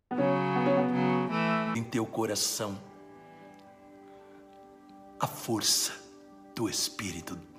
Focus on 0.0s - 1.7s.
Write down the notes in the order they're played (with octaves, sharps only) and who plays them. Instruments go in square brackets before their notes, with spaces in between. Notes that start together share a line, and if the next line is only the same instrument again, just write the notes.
[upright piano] B3
[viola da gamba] C#3 F#3 [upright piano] C#4
[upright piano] B3
C#4
B3
[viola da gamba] C#3 F#3
E3 A3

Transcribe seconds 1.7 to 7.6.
em teu coração a força do Espírito